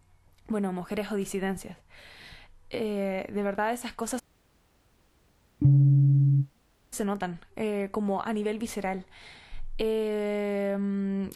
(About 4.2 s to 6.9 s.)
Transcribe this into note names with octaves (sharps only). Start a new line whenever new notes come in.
C#3 D4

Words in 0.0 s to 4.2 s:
Bueno, mujeres o disidencias. Eh, de verdad esas cosas